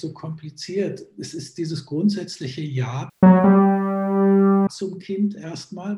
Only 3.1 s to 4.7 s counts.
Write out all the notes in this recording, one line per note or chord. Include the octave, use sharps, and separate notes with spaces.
F#3
G3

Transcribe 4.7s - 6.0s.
zum Kind erstmal,